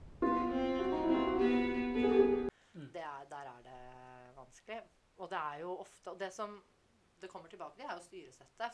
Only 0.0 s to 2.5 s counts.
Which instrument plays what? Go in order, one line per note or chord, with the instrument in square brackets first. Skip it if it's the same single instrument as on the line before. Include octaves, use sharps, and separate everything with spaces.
[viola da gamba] B3 [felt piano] F4
[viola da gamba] C4
[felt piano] F#4
D#4
E4
[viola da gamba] C4
[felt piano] F4
F#4
[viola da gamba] B3 [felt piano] G4
[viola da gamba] B3 [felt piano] A4
[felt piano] G#4
G4
G#4